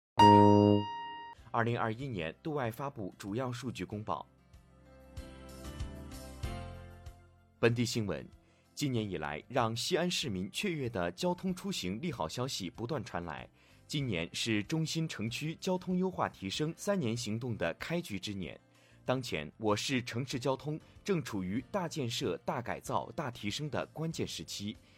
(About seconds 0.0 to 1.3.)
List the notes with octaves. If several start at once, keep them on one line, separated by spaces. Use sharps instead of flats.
G#2 A#5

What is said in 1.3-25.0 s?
二零二一年对外发布主要数据公报。本地新闻，今年以来，让西安市民雀跃的交通出行利好消息不断传来。今年是中心城区交通优化提升三年行动的开局之年。当前，我市城市交通正处于大建设、大改造、大提升的关键时期，